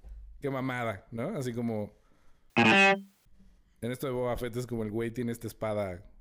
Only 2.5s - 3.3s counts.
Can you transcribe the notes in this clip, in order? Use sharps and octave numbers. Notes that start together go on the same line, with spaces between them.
A#2
A2
G3